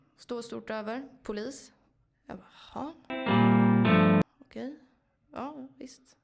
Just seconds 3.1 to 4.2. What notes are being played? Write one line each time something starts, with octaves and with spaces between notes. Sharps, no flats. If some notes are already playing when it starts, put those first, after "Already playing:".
Already playing: C4 E4
A#2 G3 A#3
G2 F3 A3